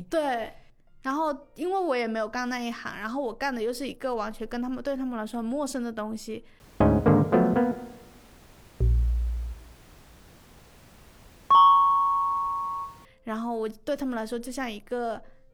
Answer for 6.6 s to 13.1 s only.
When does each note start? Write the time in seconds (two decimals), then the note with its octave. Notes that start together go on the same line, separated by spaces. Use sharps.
6.80 D2 G#2 C#4 D#5 G#5
7.06 G#2 D3 D#3 A#3
7.32 F3 F#3 A3 B3
7.56 A#3 B3
8.80 A#1
11.51 A#5 C#6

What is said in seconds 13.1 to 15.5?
然后我对他们来说就像一个。